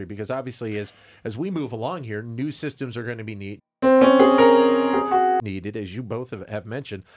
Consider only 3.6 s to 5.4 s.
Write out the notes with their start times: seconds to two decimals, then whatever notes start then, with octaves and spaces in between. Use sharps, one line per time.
3.82 C4
4.01 C#4
4.19 G#4
4.38 A#4
4.93 G#4
5.11 F#4